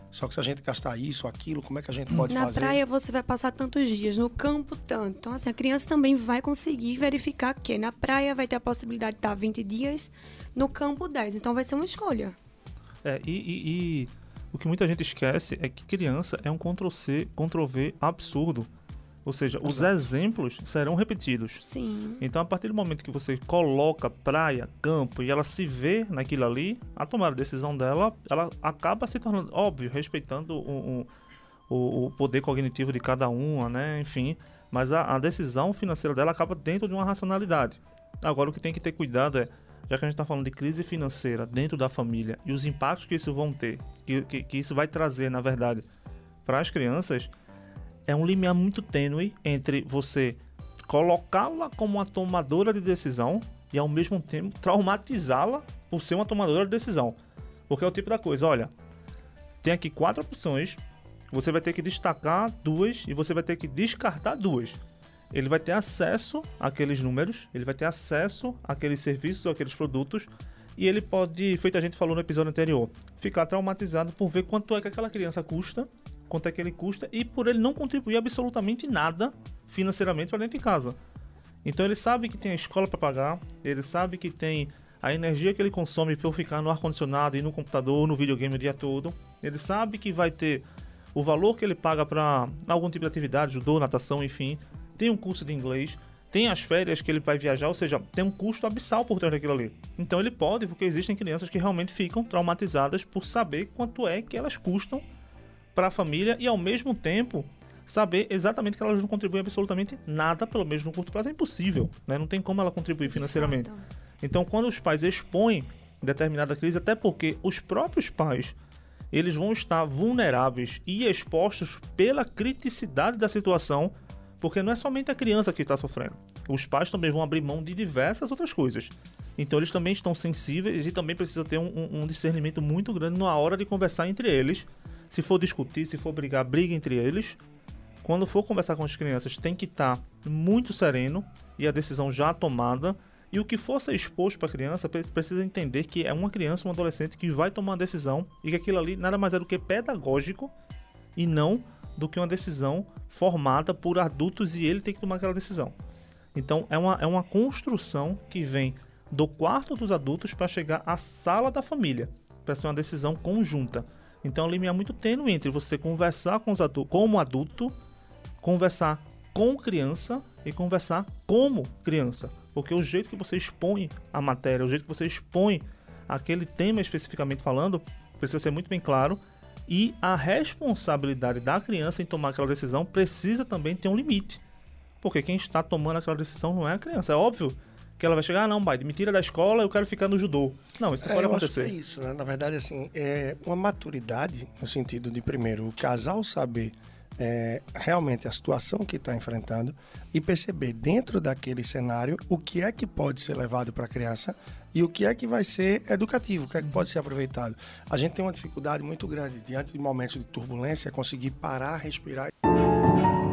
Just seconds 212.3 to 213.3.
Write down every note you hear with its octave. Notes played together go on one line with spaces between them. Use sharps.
E1 D2 D3 F3 A5
G#5
G#1 G2 D3 F#3 A5
A#5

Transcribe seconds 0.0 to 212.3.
Só que se a gente gastar isso, aquilo, como é que a gente pode Na fazer? Na praia você vai passar tantos dias, no campo tanto. Então, assim, a criança também vai conseguir verificar que na praia vai ter a possibilidade de estar 20 dias, no campo 10. Então vai ser uma escolha. É, e, e, e o que muita gente esquece é que criança é um Ctrl-C, Ctrl-V absurdo. Ou seja, os exemplos serão repetidos. Sim. Então, a partir do momento que você coloca praia, campo e ela se vê naquilo ali, a tomar a decisão dela, ela acaba se tornando, óbvio, respeitando o, o, o poder cognitivo de cada uma, né? Enfim, mas a, a, decisão financeira dela acaba dentro de uma racionalidade. Agora, o que tem que ter cuidado é, já que a gente está falando de crise financeira dentro da família e os impactos que isso vão ter, que, que, que isso vai trazer, na verdade, para as crianças, é um limiar muito tênue entre você colocá-la como uma tomadora de decisão e ao mesmo tempo traumatizá-la por ser uma tomadora de decisão. Porque é o tipo da coisa, olha, tem aqui quatro opções, você vai ter que destacar duas e você vai ter que descartar duas. Ele vai ter acesso àqueles números, ele vai ter acesso àqueles serviços, àqueles produtos, e ele pode, feito a gente falou no episódio anterior, ficar traumatizado por ver quanto é que aquela criança custa, quanto é que ele custa, e por ele não contribuir absolutamente nada financeiramente para dentro de casa. Então ele sabe que tem a escola para pagar, ele sabe que tem a energia que ele consome por ficar no ar-condicionado e no computador, no videogame o dia todo. Ele sabe que vai ter o valor que ele paga para algum tipo de atividade, judô, natação, enfim. Tem um curso de inglês, tem as férias que ele vai viajar, ou seja, tem um custo abissal por trás daquilo ali. Então ele pode, porque existem crianças que realmente ficam traumatizadas por saber quanto é que elas custam para a família e ao mesmo tempo saber exatamente que elas não contribuem absolutamente nada, pelo menos no curto prazo, é impossível, né? Não tem como ela contribuir financeiramente. Então, quando os pais expõem determinada crise, até porque os próprios pais eles vão estar vulneráveis e expostos pela criticidade da situação, porque não é somente a criança que está sofrendo. Os pais também vão abrir mão de diversas outras coisas. Então eles também estão sensíveis e também precisam ter um, um discernimento muito grande na hora de conversar entre eles. Se for discutir, se for brigar, briga entre eles, quando for conversar com as crianças, tem que estar tá muito sereno e a decisão já tomada. E o que for ser exposto para a criança precisa entender que é uma criança, um adolescente que vai tomar uma decisão e que aquilo ali nada mais é do que pedagógico e não do que uma decisão formada por adultos e ele tem que tomar aquela decisão. Então é uma, é uma construção que vem do quarto dos adultos para chegar à sala da família, para ser uma decisão conjunta. Então o limiar é muito tênue entre você conversar com os adultos, como adulto conversar com criança e conversar como criança. Porque o jeito que você expõe a matéria, o jeito que você expõe aquele tema especificamente falando, precisa ser muito bem claro. E a responsabilidade da criança em tomar aquela decisão precisa também ter um limite. Porque quem está tomando aquela decisão não é a criança. É óbvio que ela vai chegar, ah, não, pai, me tira da escola, eu quero ficar no judô. Não, isso não é, pode acontecer. é isso, né? Na verdade, assim, é uma maturidade no sentido de, primeiro, o casal saber é, realmente a situação que está enfrentando e perceber dentro daquele cenário o que é que pode ser levado para a criança e o que é que vai ser educativo, o que é que pode ser aproveitado. A gente tem uma dificuldade muito grande diante de momentos de turbulência conseguir parar, respirar